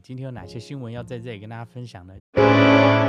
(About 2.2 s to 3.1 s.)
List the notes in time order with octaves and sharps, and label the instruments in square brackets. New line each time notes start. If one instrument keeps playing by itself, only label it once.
[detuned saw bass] A2 [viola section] C#4 D4 [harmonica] E4 B4 D5 [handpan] G#4 C5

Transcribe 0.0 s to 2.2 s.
今天有哪些新闻要在这里跟大家分享呢？